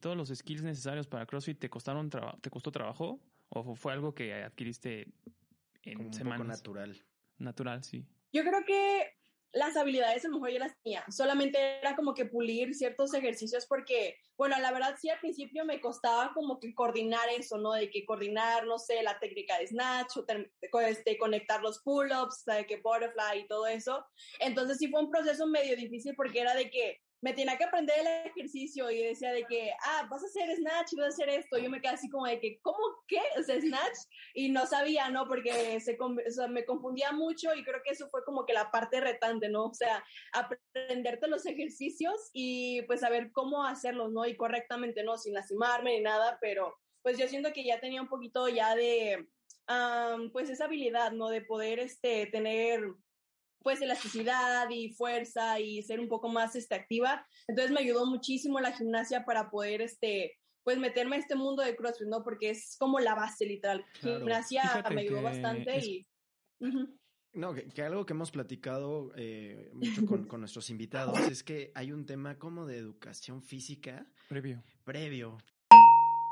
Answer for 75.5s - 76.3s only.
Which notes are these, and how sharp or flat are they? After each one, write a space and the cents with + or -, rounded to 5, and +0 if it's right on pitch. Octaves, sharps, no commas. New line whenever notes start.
A#5 -10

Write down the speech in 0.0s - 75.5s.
todos los skills necesarios para CrossFit te costaron te costó trabajo o fue algo que adquiriste en como un semanas? Poco natural. Natural, sí. Yo creo que las habilidades a lo mejor yo las tenía, solamente era como que pulir ciertos ejercicios porque, bueno, la verdad sí al principio me costaba como que coordinar eso, ¿no? De que coordinar, no sé, la técnica de snatch o este, conectar los pull-ups, de que butterfly y todo eso. Entonces sí fue un proceso medio difícil porque era de que me tenía que aprender el ejercicio y decía de que, ah, vas a hacer snatch y vas a hacer esto. Yo me quedé así como de que, ¿cómo qué? O sea, snatch. Y no sabía, ¿no? Porque se, me confundía mucho y creo que eso fue como que la parte retante, ¿no? O sea, aprenderte los ejercicios y pues saber cómo hacerlos, ¿no? Y correctamente, ¿no? Sin lastimarme ni nada, pero pues yo siento que ya tenía un poquito ya de, pues esa habilidad, ¿no? De poder, este, tener pues elasticidad y fuerza y ser un poco más este, activa. Entonces me ayudó muchísimo la gimnasia para poder este pues meterme a este mundo de CrossFit, ¿no? Porque es como la base literal. Gimnasia me ayudó bastante y No, que, algo que hemos platicado eh, mucho con, con, nuestros invitados es que hay un tema como de educación física. Previo. Previo.